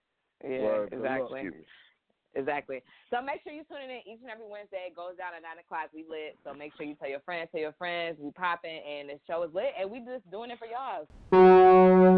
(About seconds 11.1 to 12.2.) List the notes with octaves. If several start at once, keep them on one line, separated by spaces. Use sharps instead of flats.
F#3